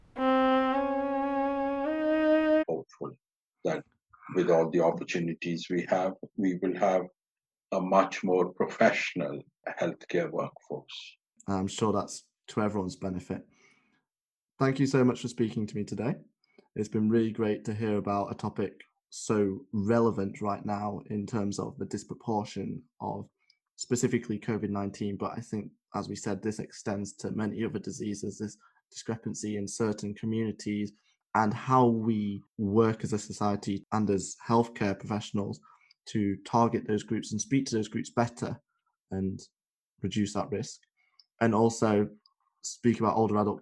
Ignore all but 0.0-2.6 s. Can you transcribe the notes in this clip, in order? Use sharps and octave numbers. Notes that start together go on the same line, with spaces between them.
C4
C#4
D#4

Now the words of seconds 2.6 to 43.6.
hopeful that with all the opportunities we have, we will have a much more professional healthcare workforce. I'm sure that's to everyone's benefit. Thank you so much for speaking to me today. It's been really great to hear about a topic so relevant right now in terms of the disproportion of specifically COVID 19. But I think, as we said, this extends to many other diseases, this discrepancy in certain communities, and how we work as a society and as healthcare professionals to target those groups and speak to those groups better and reduce that risk. And also speak about older adult